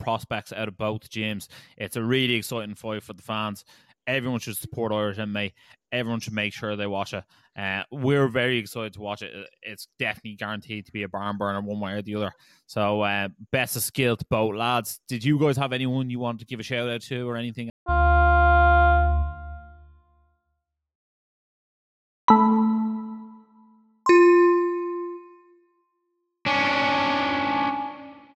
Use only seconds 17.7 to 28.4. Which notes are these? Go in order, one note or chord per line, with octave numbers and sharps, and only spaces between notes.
D2 F4
A3 B5
F4 C6
C#4 D4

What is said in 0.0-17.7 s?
prospects out of both gyms. It's a really exciting fight for the fans. Everyone should support Irish MMA. Everyone should make sure they watch it. Uh, we're very excited to watch it. It's definitely guaranteed to be a barn burner one way or the other. So, uh, best of skill to both lads. Did you guys have anyone you want to give a shout out to or anything